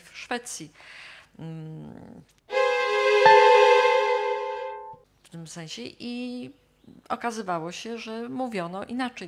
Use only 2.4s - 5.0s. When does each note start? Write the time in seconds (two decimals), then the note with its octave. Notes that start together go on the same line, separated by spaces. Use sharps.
2.51 G#4 B4 C5
3.26 A5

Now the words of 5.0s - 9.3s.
w tym sensie i okazywało się, że mówiono inaczej